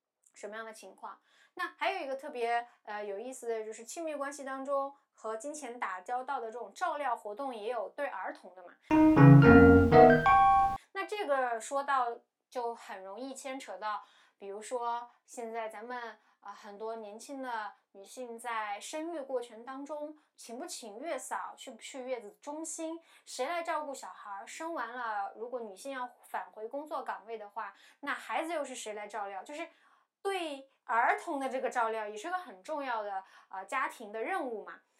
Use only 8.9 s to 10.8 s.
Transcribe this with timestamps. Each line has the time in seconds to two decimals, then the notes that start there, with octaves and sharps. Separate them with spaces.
8.91 D#4
9.16 C#3 E3 C#4
9.42 F2 A#3 C#4 A#4 F6
9.92 D#3 B3 A#4 D#5 E5
10.10 G6
10.26 G5 C#6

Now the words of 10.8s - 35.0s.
那这个说到就很容易牵扯到，比如说现在咱们。啊，很多年轻的女性在生育过程当中，请不请月嫂，去不去月子中心，谁来照顾小孩？生完了，如果女性要返回工作岗位的话，那孩子又是谁来照料？就是对儿童的这个照料，也是个很重要的呃家庭的任务嘛。